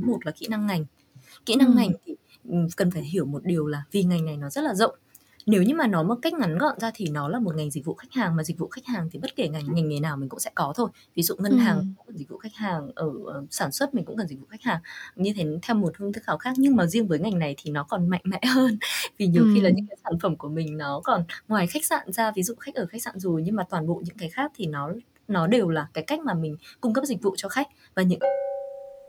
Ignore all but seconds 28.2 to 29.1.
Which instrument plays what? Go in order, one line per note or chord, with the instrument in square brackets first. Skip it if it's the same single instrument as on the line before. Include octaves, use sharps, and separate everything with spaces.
[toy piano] C5 C#5 G5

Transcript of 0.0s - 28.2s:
Một là kỹ năng ngành. Kỹ năng ừ. ngành thì cần phải hiểu một điều là vì ngành này nó rất là rộng nếu như mà nói một cách ngắn gọn ra thì nó là một ngành dịch vụ khách hàng mà dịch vụ khách hàng thì bất kể ngành ngành nghề nào mình cũng sẽ có thôi ví dụ ngân ừ. hàng cũng cần dịch vụ khách hàng ở uh, sản xuất mình cũng cần dịch vụ khách hàng như thế theo một phương thức khảo khác nhưng mà riêng với ngành này thì nó còn mạnh mẽ hơn vì nhiều ừ. khi là những cái sản phẩm của mình nó còn ngoài khách sạn ra ví dụ khách ở khách sạn rồi nhưng mà toàn bộ những cái khác thì nó nó đều là cái cách mà mình cung cấp dịch vụ cho khách và những